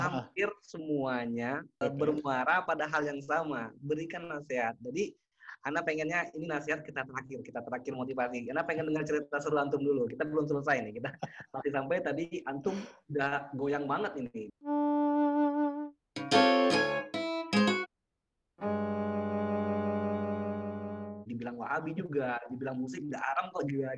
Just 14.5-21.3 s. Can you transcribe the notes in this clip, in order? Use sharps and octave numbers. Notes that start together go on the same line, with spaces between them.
D4
C#3
C4 F4 G4 A4 C5 C#5
D2 F4 C#5 G#5
E4
G#3 C5
F#4
G2 G#3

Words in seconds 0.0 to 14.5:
hampir semuanya okay. bermuara pada hal yang sama, berikan nasihat. Jadi Anda pengennya ini nasihat kita terakhir, kita terakhir motivasi. Anda pengen dengar cerita seru antum dulu. Kita belum selesai nih. Kita masih sampai tadi antum udah goyang banget ini.